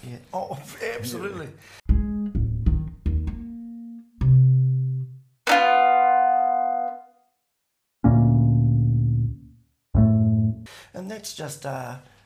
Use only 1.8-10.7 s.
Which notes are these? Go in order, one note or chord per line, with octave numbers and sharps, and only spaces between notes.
G#3
D1
D#3
D#2
A#3
C3
B3 D#4 F4
D2 A#2 A#3 C#4
F#2 A2 A3